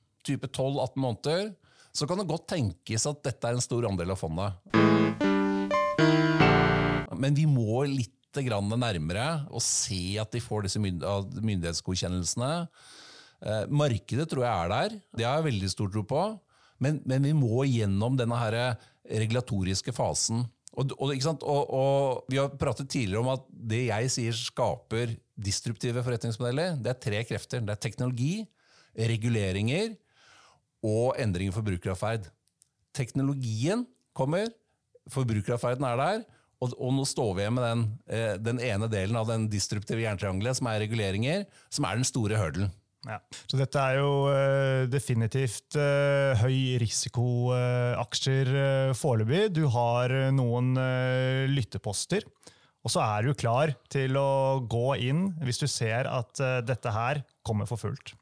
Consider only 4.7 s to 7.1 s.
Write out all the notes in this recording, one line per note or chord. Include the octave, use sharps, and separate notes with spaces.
A2 E3 G#3
G3 D4
D5 C6
D#3 E4
A#1 D3 G4 F#5 C#7 E7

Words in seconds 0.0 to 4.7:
type 12-18 måneder, så kan det godt tenkes at dette er en stor andel av fondet.